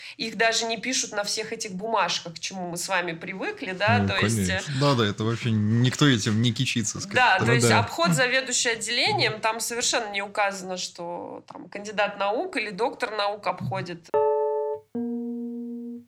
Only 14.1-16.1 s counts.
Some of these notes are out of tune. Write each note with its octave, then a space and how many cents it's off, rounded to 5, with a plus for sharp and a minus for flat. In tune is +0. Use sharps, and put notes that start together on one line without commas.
A4 -40 D5 -15 A5 +0
A#3 +45 A#4 +0